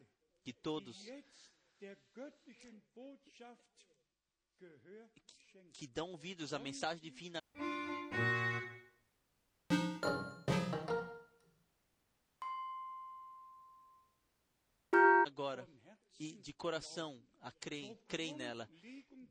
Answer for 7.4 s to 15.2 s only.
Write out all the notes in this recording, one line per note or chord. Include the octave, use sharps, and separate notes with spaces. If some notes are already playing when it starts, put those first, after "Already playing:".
D4 F4
A#2 F#4
F3 D4 D#4
C2 G2 C#3 F6
C2 C#3 F3 F#3
D#3
A#3 A#4
C6
F4 G4 A#5 F6 G6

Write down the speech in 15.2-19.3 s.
agora e de coração a creem, creem nela,